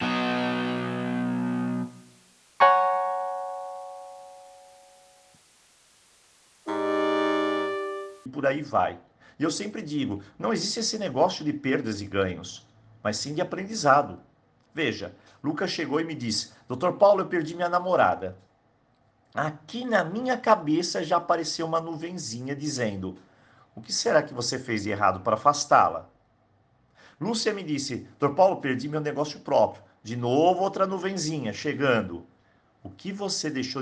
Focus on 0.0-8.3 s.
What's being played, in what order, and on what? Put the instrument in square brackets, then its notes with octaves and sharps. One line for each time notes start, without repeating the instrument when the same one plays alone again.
[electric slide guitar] B2 F#3 B3 D#4
[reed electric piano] C#5 F#5 G#5 A#5 C#6
[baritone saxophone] G#2 [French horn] D#4 [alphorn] G4 [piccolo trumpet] D5